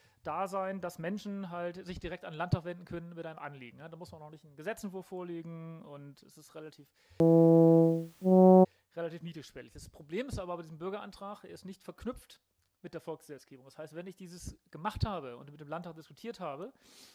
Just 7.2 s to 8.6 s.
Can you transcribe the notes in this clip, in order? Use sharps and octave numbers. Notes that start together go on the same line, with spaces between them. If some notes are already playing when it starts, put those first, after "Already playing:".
Already playing: E3
F#3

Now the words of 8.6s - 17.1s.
relativ niedrigschwellig. Das Problem ist aber bei diesem Bürgerantrag, er ist nicht verknüpft mit der Volksgesetzgebung. Das heißt, wenn ich dieses gemacht habe und mit dem Landtag diskutiert habe,